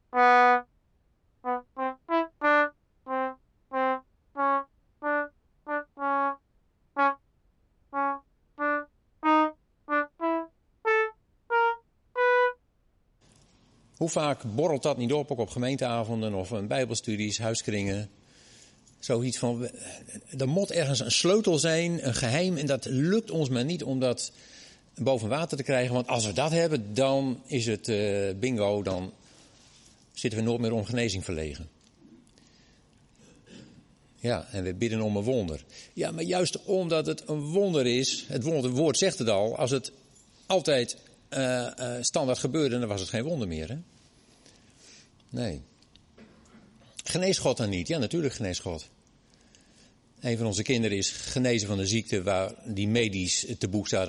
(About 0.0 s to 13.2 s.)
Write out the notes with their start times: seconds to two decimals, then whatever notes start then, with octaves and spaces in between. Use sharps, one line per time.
0.15 B3
1.45 B3
1.78 C4
2.10 E4
2.43 D4
3.08 C4
3.73 C4
4.38 C#4
5.03 D4
5.68 D4
6.00 C#4
6.98 C#4
7.94 C#4
8.59 D4
9.24 D#4
9.90 D4
10.21 E4
10.86 A4
11.51 A#4
12.17 B4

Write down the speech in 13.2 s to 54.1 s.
Hoe vaak borrelt dat niet op, ook op gemeenteavonden of in bijbelstudies, huiskringen. Zoiets van, er moet ergens een sleutel zijn, een geheim. En dat lukt ons maar niet om dat boven water te krijgen. Want als we dat hebben, dan is het uh, bingo, dan zitten we nooit meer om genezing verlegen. Ja, en we bidden om een wonder. Ja, maar juist omdat het een wonder is, het woord zegt het al, als het altijd uh, uh, standaard gebeurde, dan was het geen wonder meer. Hè? Nee. Genees God dan niet? Ja, natuurlijk genees God. Een van onze kinderen is genezen van een ziekte waar die medisch te boek staat